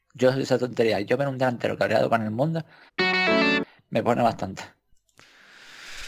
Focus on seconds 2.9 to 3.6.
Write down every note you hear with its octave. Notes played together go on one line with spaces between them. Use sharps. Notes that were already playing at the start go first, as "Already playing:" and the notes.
F#3 F#4
F#4
A3 C#4 E4
D4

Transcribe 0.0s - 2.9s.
Yo esa tontería, yo ver un delantero cabreado con el mundo,